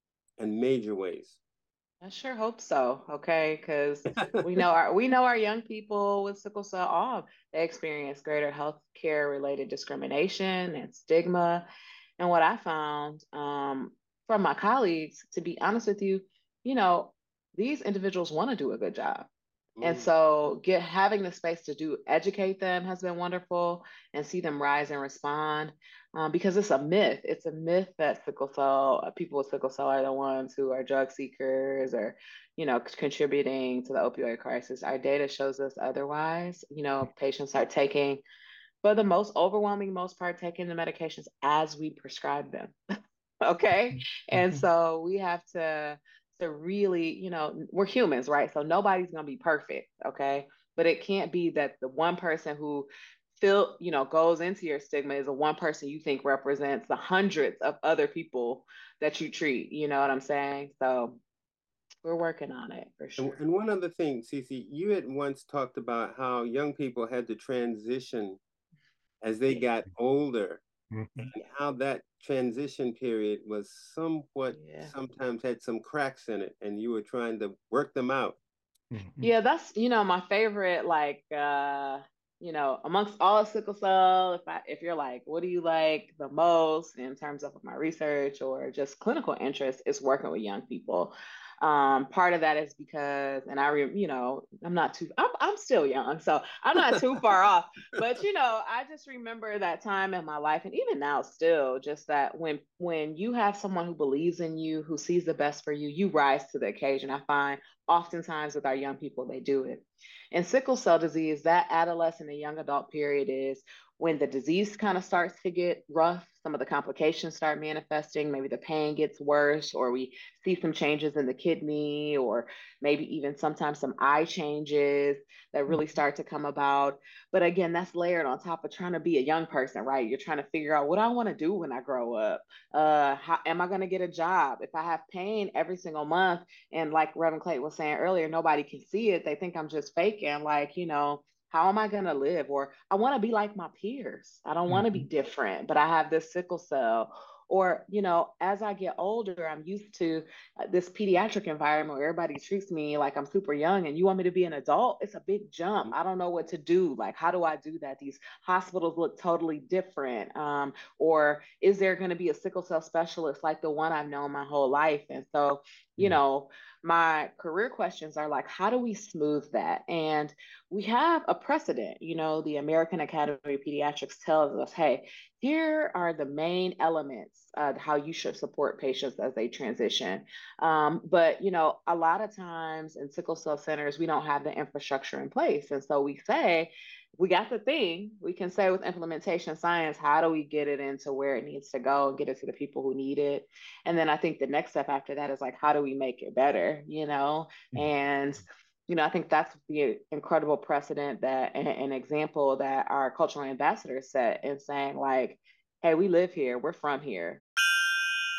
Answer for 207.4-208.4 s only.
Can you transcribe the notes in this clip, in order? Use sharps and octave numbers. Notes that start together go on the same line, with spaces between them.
F6 G6 D#7 F7 F#7